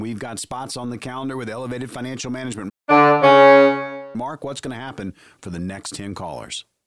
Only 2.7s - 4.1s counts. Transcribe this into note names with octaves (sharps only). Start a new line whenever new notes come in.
D3 D4
C#3 C#4